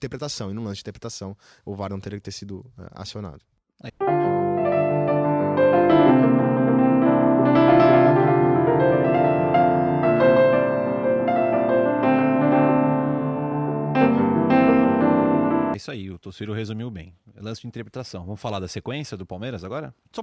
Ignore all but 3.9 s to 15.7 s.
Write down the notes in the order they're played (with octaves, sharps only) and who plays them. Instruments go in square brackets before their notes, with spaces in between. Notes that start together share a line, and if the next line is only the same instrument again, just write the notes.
[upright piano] G4
D3 F4
G2
G2
G2 E5
D5
D3 E5
D3
D3 D5
D3
G2
G2 C5
G2 F4
D3 E4
D4
C3 C4
E3 A#3
C2 C4
C2 C4
A#3
C2
C4
E3
E4
C2 D4
C2
C3
D4
C2 E4
E3 F4
E4
C3 F4
D3 F4
G4
D3
F4
F2
F2 E4
A#4
D3
C5
F2 D5
F2 E5
F5
D3 E5
F2
F2 F5
D3
D3
A#2 E5
C2 C5
A#2 C5
C2 D5
C2
C2
A#2 C5
C2
F5
A#2 E5
C2 D5
A#2 C5
A#2 D4
D2 C4
D2
D3
D4
D2 C4
D2
D3
D3
D3
D3
D3
D2
D3
C4
G2 A#3
G2
E3
E3 C4
G2 A#3
G2 C4
E3 D4
G2
E3
D4
E3 E4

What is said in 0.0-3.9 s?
interpretação, e num lance de interpretação o VAR não teria que ter sido é, acionado. É